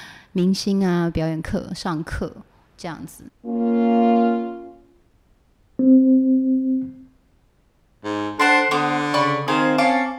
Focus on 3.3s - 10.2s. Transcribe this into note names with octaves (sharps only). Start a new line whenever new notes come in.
A#3 C#4 F4
C4
G#2
D4 A4 C5 F#5 C6
D3 B3 C5 D6
C#3 D5 B5 C#6
D#3 C4 G#4 C5 F5
C#4 F5 A5 D6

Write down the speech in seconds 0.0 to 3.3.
明星啊表演课上课这样子。